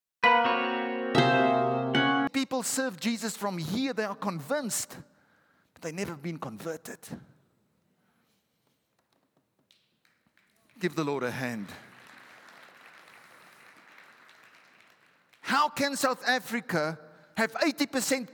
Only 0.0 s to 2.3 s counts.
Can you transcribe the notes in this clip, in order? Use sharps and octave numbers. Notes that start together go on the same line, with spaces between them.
A#3 B4 F#5
C4 F#4 C#5
C3 G#4 C5 E5 F5
C#4 F#5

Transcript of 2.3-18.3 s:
people serve Jesus from here, they are convinced, but they never been converted. Give the Lord a hand. How can South Africa have 80%